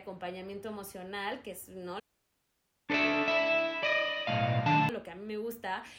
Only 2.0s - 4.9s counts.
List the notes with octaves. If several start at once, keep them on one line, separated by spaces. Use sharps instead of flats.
D4 A4 B4 D5 E5
E4 E5
D5 D#5
B1 A2 F5
D#3 D4 A5